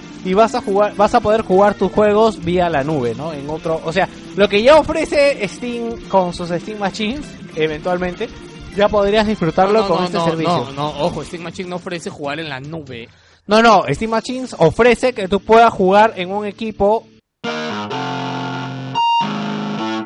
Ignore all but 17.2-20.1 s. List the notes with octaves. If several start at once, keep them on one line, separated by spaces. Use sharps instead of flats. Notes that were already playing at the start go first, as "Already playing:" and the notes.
A#3 D#5
G#2
C3 A4
A#5
D#2 G#3
A3 E4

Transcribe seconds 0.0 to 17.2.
y vas a jugar, vas a poder jugar tus juegos vía la nube, ¿no? En otro, o sea, lo que ya ofrece Steam con sus Steam Machines, eventualmente, ya podrías disfrutarlo No, con no, este no, servicio. No, no, ojo, Steam Machine no ofrece jugar en la nube. No, no, Steam Machines ofrece que tú puedas jugar en un equipo,